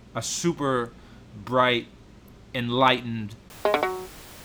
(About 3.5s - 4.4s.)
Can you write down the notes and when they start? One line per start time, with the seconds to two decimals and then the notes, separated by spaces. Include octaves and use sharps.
3.65 G#3
3.74 D3
3.83 F#3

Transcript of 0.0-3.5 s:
a super bright, enlightened